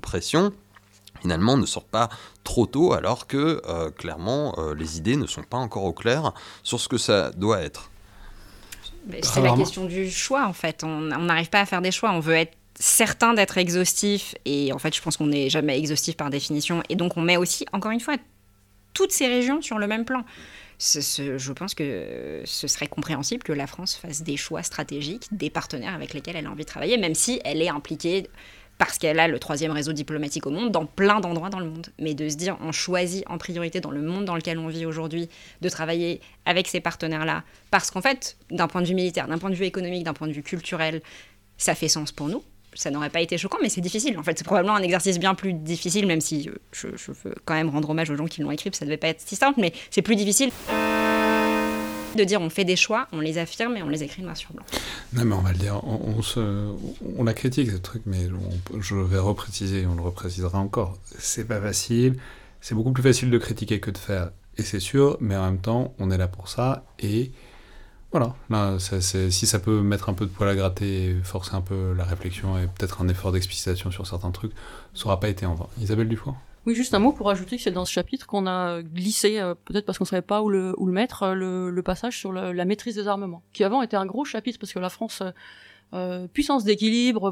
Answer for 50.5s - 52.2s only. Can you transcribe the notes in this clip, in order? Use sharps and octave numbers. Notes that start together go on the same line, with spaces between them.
A3 D#4 C5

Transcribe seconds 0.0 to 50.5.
pression, finalement ne sort pas trop tôt, alors que euh, clairement les idées ne sont pas encore au clair sur ce que ça doit être. C'est la question du choix en fait. On n'arrive pas à faire des choix. On veut être certain d'être exhaustif, et en fait je pense qu'on n'est jamais exhaustif par définition, et donc on met aussi, encore une fois, toutes ces régions sur le même plan. je pense que ce serait compréhensible que la France fasse des choix stratégiques, des partenaires avec lesquels elle a envie de travailler, même si elle est impliquée parce qu'elle a le troisième réseau diplomatique au monde dans plein d'endroits dans le monde. Mais de se dire, on choisit en priorité dans le monde dans lequel on vit aujourd'hui de travailler avec ces partenaires-là, parce qu'en fait, d'un point de vue militaire, d'un point de vue économique, d'un point de vue culturel, ça fait sens pour nous ça n'aurait pas été choquant, mais c'est difficile. En fait, c'est probablement un exercice bien plus difficile, même si euh, je, veux quand même rendre hommage aux gens qui l'ont écrit, ça devait pas être si simple, mais c'est plus difficile